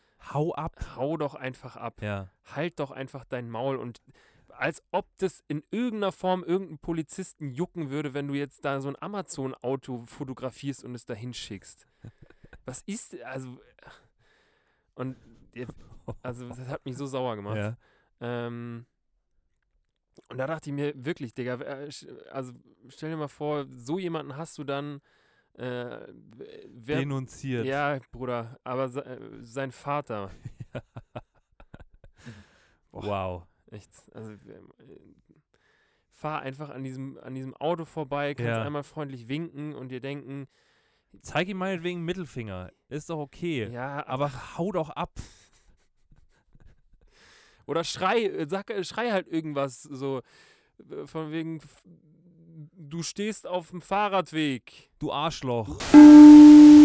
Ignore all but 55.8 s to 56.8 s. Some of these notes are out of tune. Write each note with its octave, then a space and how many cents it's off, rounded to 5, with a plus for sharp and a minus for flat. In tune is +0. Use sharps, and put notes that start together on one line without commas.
D4 +30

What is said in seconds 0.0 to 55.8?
Hau ab. hau doch einfach ab Ja. halt doch einfach dein Maul und als ob das in irgendeiner Form irgendeinen Polizisten jucken würde, wenn du jetzt da so ein Amazon-Auto fotografierst und es dahin schickst. Was ist, also, und, also, das hat mich so sauer gemacht. Ja. Ähm, und da dachte ich mir wirklich, Digga, äh, also stell dir mal vor, so jemanden hast du dann, äh, wer, Denunziert. ja, Bruder, aber se, äh, sein Vater. Wow. Echt. Also äh, fahr einfach an diesem, an diesem Auto vorbei, kannst Ja. einmal freundlich winken und dir denken, Zeig ihm meinetwegen Mittelfinger. Ist doch okay. ja, aber Aber hau doch ab. Oder schrei, sag, schrei halt irgendwas so von wegen du stehst auf dem Fahrradweg. Du Arschloch.